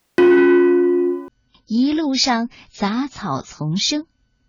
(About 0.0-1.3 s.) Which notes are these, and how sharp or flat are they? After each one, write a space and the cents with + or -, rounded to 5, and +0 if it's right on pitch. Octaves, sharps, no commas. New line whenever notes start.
C#4 +10 F4 +25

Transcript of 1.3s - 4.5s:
一路上杂草丛生，